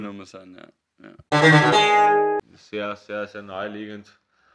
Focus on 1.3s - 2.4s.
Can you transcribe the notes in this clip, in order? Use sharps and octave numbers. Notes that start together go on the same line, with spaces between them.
D3
D#3
D3
B2
G#3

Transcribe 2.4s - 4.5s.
Sehr, sehr, sehr naheliegend.